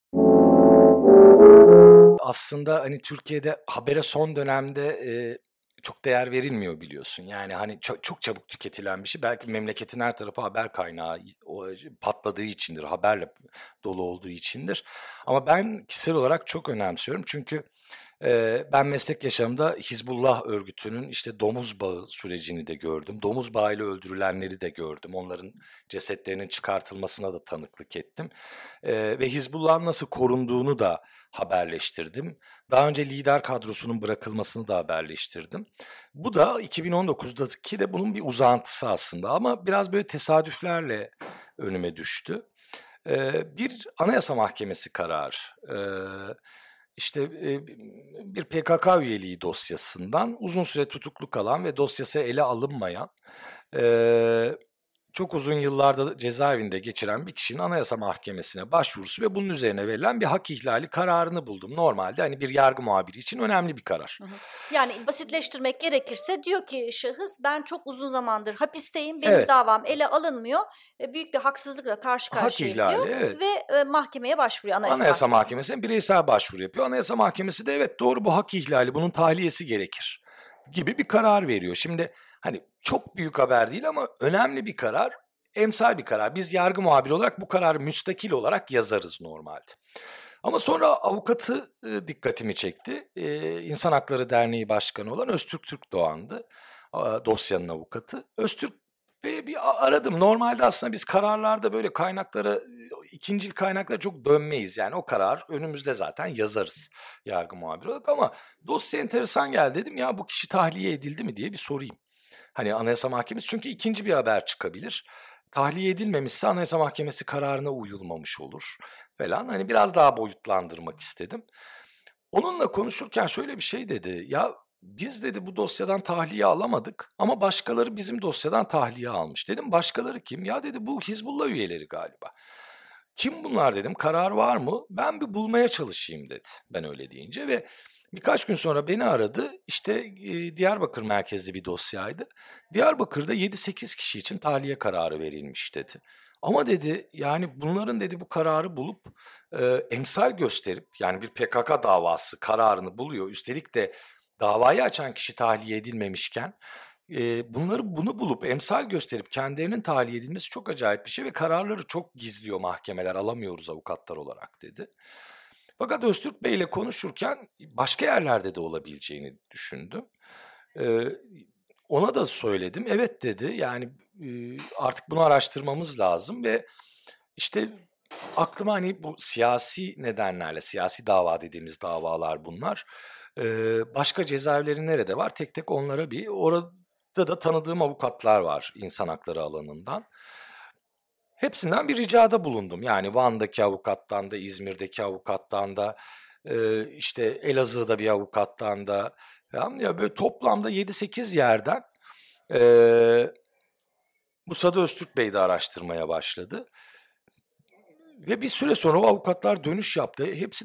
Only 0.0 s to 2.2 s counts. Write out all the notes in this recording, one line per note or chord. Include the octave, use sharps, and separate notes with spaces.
F2 E3 F#3 A3 C4 C#4
F#3 A3 B3 D4 G4
C#3 A3 E4 G#4
F3 G#4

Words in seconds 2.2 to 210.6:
aslında hani Türkiye'de habere son dönemde çok değer verilmiyor biliyorsun. Yani hani çok, çok çabuk tüketilen bir şey. Belki memleketin her tarafı haber kaynağı o, patladığı içindir, haberle dolu olduğu içindir. Ama ben kişisel olarak çok önemsiyorum. Çünkü ben meslek yaşamında Hizbullah örgütünün işte domuz bağı sürecini de gördüm. Domuz bağıyla öldürülenleri de gördüm. Onların cesetlerinin çıkartılmasına da tanıklık ettim. Ve Hizbullah'ın nasıl korunduğunu da haberleştirdim. Daha önce lider kadrosunun bırakılmasını da haberleştirdim. Bu da 2019'daki de bunun bir uzantısı aslında ama biraz böyle tesadüflerle önüme düştü. Bir anayasa mahkemesi kararı. Ee, işte e, bir PKK üyeliği dosyasından uzun süre tutuklu kalan ve dosyası ele alınmayan e, çok uzun yıllarda cezaevinde geçiren bir kişinin Anayasa Mahkemesi'ne başvurusu ve bunun üzerine verilen bir hak ihlali kararını buldum. Normalde hani bir yargı muhabiri için önemli bir karar. Yani basitleştirmek gerekirse diyor ki şahıs ben çok uzun zamandır hapisteyim, benim evet. davam ele alınmıyor. E, büyük bir haksızlıkla karşı karşıyayım hak ihlali, diyor evet. ve e, mahkemeye başvuruyor Anayasa, Anayasa Mahkemesi'ne bireysel başvuru yapıyor. Anayasa Mahkemesi de evet doğru bu hak ihlali bunun tahliyesi gerekir gibi bir karar veriyor. Şimdi hani çok büyük haber değil ama önemli bir karar, emsal bir karar. Biz yargı muhabiri olarak bu kararı müstakil olarak yazarız normalde. Ama sonra avukatı e, dikkatimi çekti. E, İnsan Hakları Derneği Başkanı olan Öztürk Türk Doğan'dı. E, dosyanın avukatı. Öztürk Bey'i bir aradım. Normalde aslında biz kararlarda böyle kaynaklara, ikincil kaynaklara çok dönmeyiz. Yani o karar önümüzde zaten yazarız yargı muhabiri olarak. Ama dosya enteresan geldi dedim ya bu kişi tahliye edildi mi diye bir sorayım. Hani Anayasa Mahkemesi çünkü ikinci bir haber çıkabilir. Tahliye edilmemişse Anayasa Mahkemesi kararına uyulmamış olur falan. Hani biraz daha boyutlandırmak istedim. Onunla konuşurken şöyle bir şey dedi. Ya biz dedi bu dosyadan tahliye alamadık ama başkaları bizim dosyadan tahliye almış. Dedim başkaları kim? Ya dedi bu Hizbullah üyeleri galiba. Kim bunlar dedim karar var mı? Ben bir bulmaya çalışayım dedi ben öyle deyince ve Birkaç gün sonra beni aradı. İşte e, Diyarbakır merkezli bir dosyaydı. Diyarbakır'da 7-8 kişi için tahliye kararı verilmiş dedi. Ama dedi yani bunların dedi bu kararı bulup e, emsal gösterip yani bir PKK davası kararını buluyor. Üstelik de davayı açan kişi tahliye edilmemişken e, bunları bunu bulup emsal gösterip kendilerinin tahliye edilmesi çok acayip bir şey ve kararları çok gizliyor mahkemeler alamıyoruz avukatlar olarak dedi. Fakat Öztürk Bey ile konuşurken başka yerlerde de olabileceğini düşündüm. Ee, ona da söyledim. Evet dedi yani e, artık bunu araştırmamız lazım ve işte aklıma hani bu siyasi nedenlerle, siyasi dava dediğimiz davalar bunlar. Ee, başka cezaevleri nerede var? Tek tek onlara bir, orada da tanıdığım avukatlar var insan hakları alanından. Hepsinden bir ricada bulundum. Yani Van'daki avukattan da, İzmir'deki avukattan da, e, işte Elazığ'da bir avukattan da falan. Ya böyle toplamda 7-8 yerden e, Musa'da Öztürk Bey de araştırmaya başladı. Ve bir süre sonra o avukatlar dönüş yaptı. Hepsi